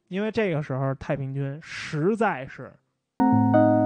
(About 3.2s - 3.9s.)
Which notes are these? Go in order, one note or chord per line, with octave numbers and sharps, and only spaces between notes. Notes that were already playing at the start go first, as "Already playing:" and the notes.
Already playing: A3 C4 F#5 A#5
A2
D#4 D#5 F#5